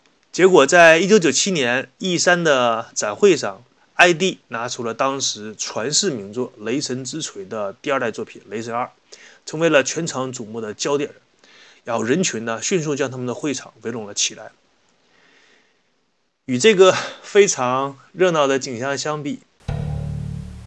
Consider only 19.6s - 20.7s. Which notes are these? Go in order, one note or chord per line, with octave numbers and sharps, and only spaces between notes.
D1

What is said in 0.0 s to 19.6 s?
结果，在一九九七年 E 三的展会上，ID 拿出了当时传世名作《雷神之锤》的第二代作品《雷神二》，成为了全场瞩目的焦点。然后人群呢，迅速将他们的会场围拢了起来。与这个非常热闹的景象相比，